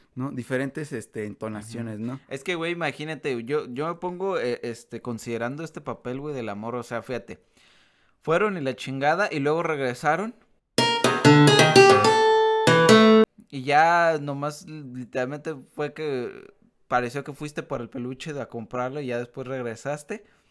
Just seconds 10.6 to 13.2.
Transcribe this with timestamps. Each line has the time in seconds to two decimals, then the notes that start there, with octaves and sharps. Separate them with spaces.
10.78 A#4
11.04 E2
11.25 D3
11.47 G#4
11.59 D#3
11.76 G4
11.90 G#2
12.04 A4
12.67 E3
12.89 A3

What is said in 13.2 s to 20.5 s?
y ya nomás literalmente fue que pareció que fuiste por el peluche a comprarlo y ya después regresaste